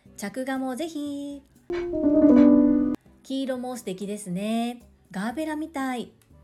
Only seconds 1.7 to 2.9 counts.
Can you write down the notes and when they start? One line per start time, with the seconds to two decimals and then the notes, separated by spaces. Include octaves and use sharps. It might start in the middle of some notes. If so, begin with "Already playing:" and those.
Already playing: F4
1.93 D#4
2.03 D4
2.14 D#4
2.22 D4
2.29 B3
2.36 D4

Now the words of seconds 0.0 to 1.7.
着画もぜひ